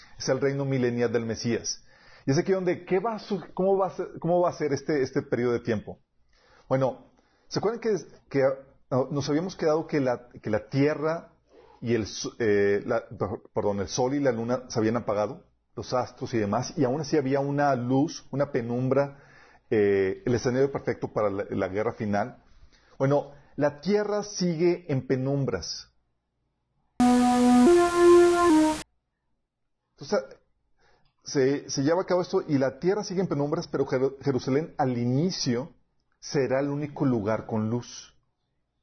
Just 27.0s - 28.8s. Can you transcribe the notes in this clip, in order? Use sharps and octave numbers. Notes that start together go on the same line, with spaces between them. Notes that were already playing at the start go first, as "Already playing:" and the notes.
Already playing: B3
F4
D#4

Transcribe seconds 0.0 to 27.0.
Es el reino milenial del Mesías. Y es aquí donde, ¿qué va a, cómo, va a ser, ¿cómo va a ser este, este periodo de tiempo? Bueno, ¿se acuerdan que, nos habíamos quedado que la, que la tierra y el, eh, la, perdón, el sol y la luna se habían apagado, los astros y demás, y aún así había una luz, una penumbra, eh, el escenario perfecto para la, la guerra final? Bueno, la tierra sigue en penumbras.